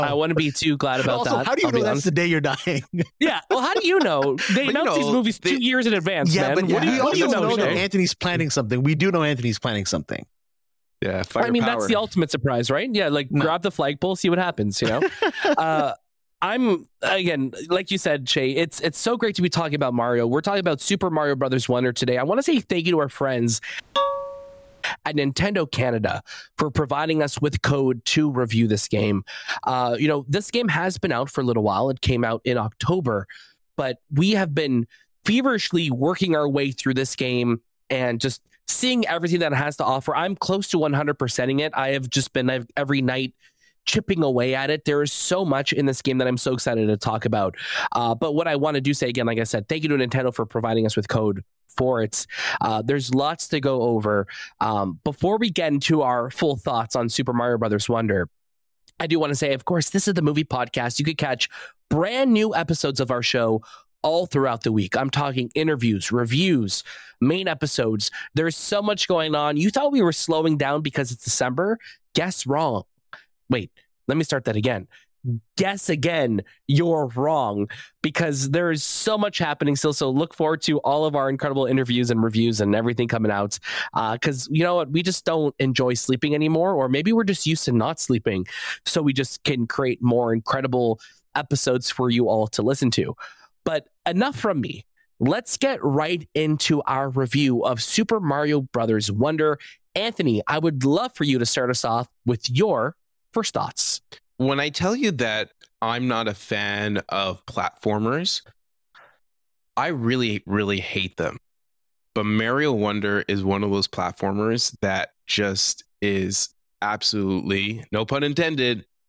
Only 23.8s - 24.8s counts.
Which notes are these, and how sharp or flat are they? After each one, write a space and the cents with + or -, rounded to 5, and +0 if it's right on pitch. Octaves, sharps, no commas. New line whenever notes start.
C#5 +0 A#5 +0 C#6 +40